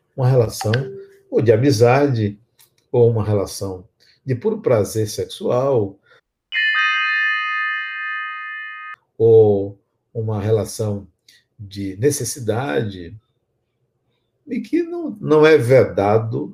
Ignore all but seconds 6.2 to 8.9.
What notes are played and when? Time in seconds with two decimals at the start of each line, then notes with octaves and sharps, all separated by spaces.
6.52 A6 A#6 C7 D#7 F#7
6.75 D#6 G6 A6 A#6 D#7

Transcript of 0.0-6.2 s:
uma relação ou de amizade, ou uma relação de puro prazer sexual,